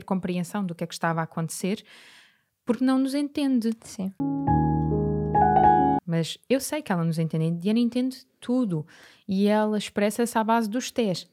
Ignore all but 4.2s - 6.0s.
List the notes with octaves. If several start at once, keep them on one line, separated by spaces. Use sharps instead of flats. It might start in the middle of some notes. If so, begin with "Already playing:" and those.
Already playing: D#3 C#4
D#2 G#5
G#3
G#3 G#5
F#5
F#5
G#5
C#4